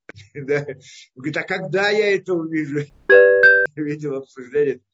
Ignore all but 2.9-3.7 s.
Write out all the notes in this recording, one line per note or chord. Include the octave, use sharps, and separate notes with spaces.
G4 B4 D5 G#6
G6